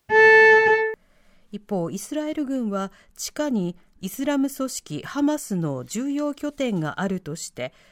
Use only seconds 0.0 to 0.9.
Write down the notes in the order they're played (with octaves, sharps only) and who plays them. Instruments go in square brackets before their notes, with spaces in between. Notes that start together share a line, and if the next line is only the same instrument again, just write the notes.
[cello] A4